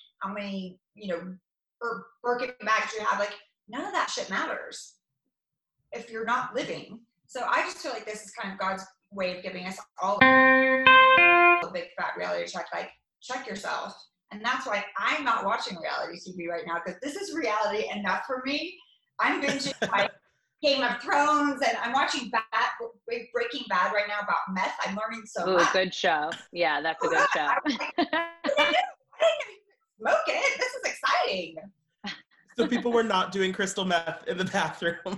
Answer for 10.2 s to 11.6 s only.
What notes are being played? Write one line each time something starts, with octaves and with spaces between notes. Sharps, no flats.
C4
C5
F4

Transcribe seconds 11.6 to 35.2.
a big fat reality check. Like check yourself. And that's why I'm not watching reality TV right now because this is reality enough for me. I'm binging like Game of Thrones and I'm watching Bad, Breaking Bad right now about meth. I'm learning so Ooh, much. good show. Yeah, that's a good show. I smoke it. This is exciting. So people were not doing crystal meth in the bathroom.